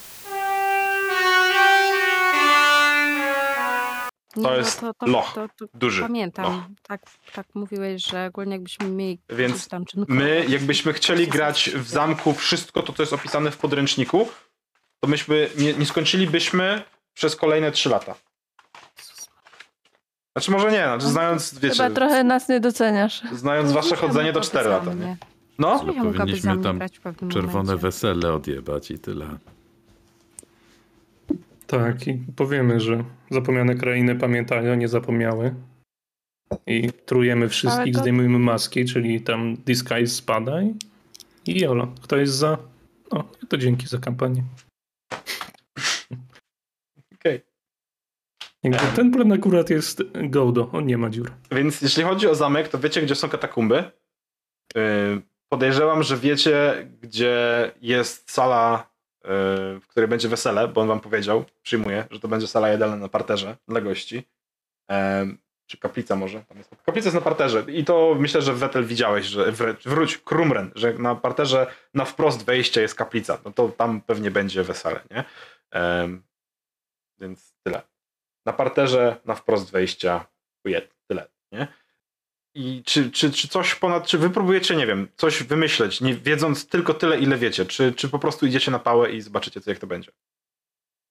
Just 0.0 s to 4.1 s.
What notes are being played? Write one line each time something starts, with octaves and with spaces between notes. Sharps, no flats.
G4
F#4
G4
F#4
D4
C#4
B3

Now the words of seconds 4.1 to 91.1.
Nie, no jest loch. To, to, Duży. pamiętam. loch. Tak, tak mówiłeś, że ogólnie jakbyśmy mieli Więc tam, czy My, jakbyśmy chcieli grać w zamku wszystko to, co jest opisane w podręczniku, to myśmy nie, nie skończylibyśmy przez kolejne 3 lata. Znaczy może nie, znaczy znając, wiecie, Chyba trochę nas nie doceniasz. znając wasze chodzenie to 4 lata, nie? No, Ale za powinniśmy tam Czerwone momencie. wesele odjebać i tyle. Tak, i powiemy, że zapomniane krainy pamiętają, nie zapomniały. I trujemy wszystkich, to- zdejmujemy maski, czyli tam disguise spada i, i jolo. Kto jest za? No, to dzięki za kampanię. okej. Jakby ten plan akurat jest gołdo, on nie ma dziur. Więc jeśli chodzi o zamek, to wiecie, gdzie są katakumby. Yy, podejrzewam, że wiecie, gdzie jest sala, w której będzie wesele, bo on wam powiedział, przyjmuję, że to będzie sala jadalna na parterze dla gości. Czy kaplica może? Kaplica jest na parterze i to myślę, że Wetel widziałeś, że wr- wróć, Krumren, że na parterze na wprost wejścia jest kaplica. No to tam pewnie będzie wesele, nie? Więc tyle. Na parterze na wprost wejścia tyle, nie? I czy, czy, czy coś ponad, czy wy próbujecie, nie wiem, coś wymyśleć, nie wiedząc tylko tyle, ile wiecie, czy, czy po prostu idziecie na pałę i zobaczycie, co jak to będzie?